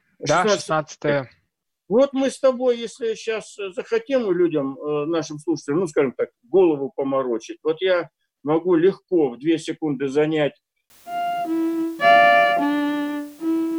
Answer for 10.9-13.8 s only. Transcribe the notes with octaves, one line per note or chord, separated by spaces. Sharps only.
F5
E4
D5 F5
D4
E4